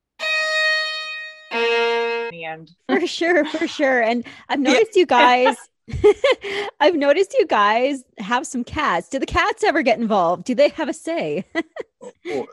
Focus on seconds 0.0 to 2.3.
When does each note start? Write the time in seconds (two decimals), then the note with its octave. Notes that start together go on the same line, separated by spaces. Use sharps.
0.20 D#5
1.51 A#3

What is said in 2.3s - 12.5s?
the end. For sure, for sure. And I've noticed you guys I've noticed you guys have some cats. Do the cats ever get involved? Do they have a say? Oh,